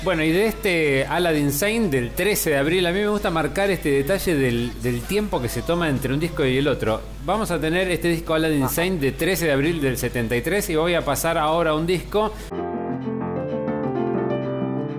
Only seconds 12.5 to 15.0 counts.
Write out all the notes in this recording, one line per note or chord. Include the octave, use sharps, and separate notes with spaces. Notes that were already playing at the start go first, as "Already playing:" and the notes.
Already playing: F2 G4
F3
F1
C3
A3
F2
D3 C5
A3 C5
D2 A4
C3 G4
A3 F4
G4
C2 A4
C3 D5
G3
C2
D3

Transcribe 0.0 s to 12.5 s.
Bueno, y de este Aladdin Sane del 13 de abril, a mí me gusta marcar este detalle del, del tiempo que se toma entre un disco y el otro. Vamos a tener este disco Aladdin Sane de 13 de abril del 73 y voy a pasar ahora a un disco